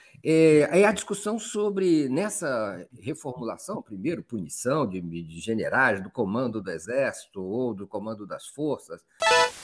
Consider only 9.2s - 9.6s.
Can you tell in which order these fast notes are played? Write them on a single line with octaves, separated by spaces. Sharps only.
E5 A5 B4